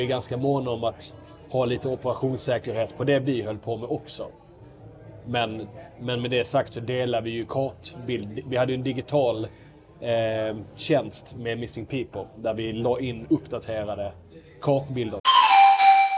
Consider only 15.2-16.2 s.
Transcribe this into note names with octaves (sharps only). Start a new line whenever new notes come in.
C6
B5
A5
G5
G5